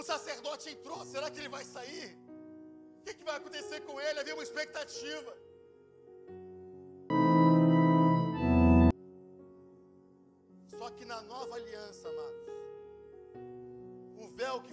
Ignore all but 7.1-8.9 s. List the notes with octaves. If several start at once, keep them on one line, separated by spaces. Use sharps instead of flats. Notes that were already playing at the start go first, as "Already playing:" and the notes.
Already playing: C3 E3 A3 C4 D#4 B5
B5
E2 C3 F#3 B3 E4 A5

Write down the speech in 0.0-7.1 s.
sacerdote entrou, será que ele vai sair? Que, que vai acontecer com ele? Havia uma expectativa.